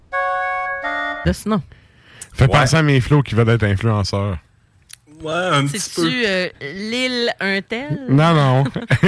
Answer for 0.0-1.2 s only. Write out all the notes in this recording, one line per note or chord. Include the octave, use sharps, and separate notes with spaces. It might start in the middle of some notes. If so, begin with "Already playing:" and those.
C#5 F#5
D4 D#5 F5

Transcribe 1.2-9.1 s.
de ce nom. Ouais. penser à mes flots qui veulent être influenceurs. Ouais, un petit peu. C'est-tu euh, Lille un tel? Non, non.